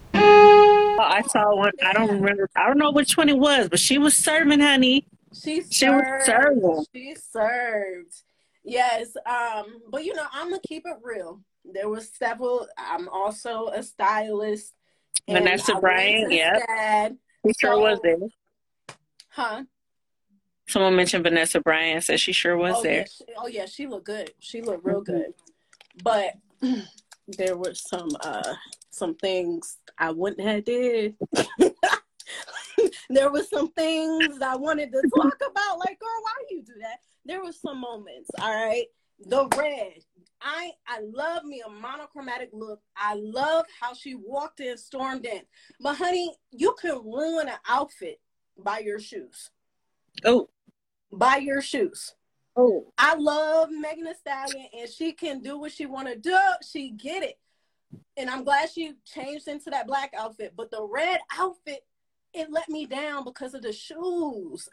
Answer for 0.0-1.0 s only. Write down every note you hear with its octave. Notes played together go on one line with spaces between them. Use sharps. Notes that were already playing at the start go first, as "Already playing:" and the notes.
G#4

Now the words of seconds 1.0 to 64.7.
I saw one. I don't remember. I don't know which one it was, but she was serving, honey. She served. She was serving. She served. Yes. Um. But you know, I'm gonna keep it real. There was several. I'm also a stylist. Vanessa Bryant. Yeah. She sure so, was there. Huh. Someone mentioned Vanessa Bryant. Said she sure was oh, there. Yeah, she, oh yeah, she looked good. She looked real mm-hmm. good. But there were some uh some things I wouldn't have did. there were some things I wanted to talk about. Like, girl, why you do that? There were some moments. All right, the red. I I love me a monochromatic look. I love how she walked in, stormed in. But honey, you can ruin an outfit by your shoes. Oh, by your shoes. Oh, I love Megan Thee Stallion, and she can do what she want to do. She get it, and I'm glad she changed into that black outfit. But the red outfit, it let me down because of the shoes.